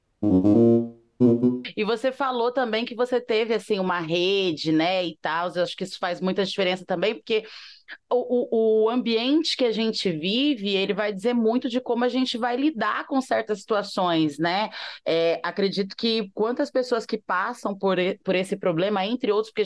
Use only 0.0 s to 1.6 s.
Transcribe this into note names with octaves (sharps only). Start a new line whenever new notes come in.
G#2
F#2
G#2
A#2
B2
A#2
B2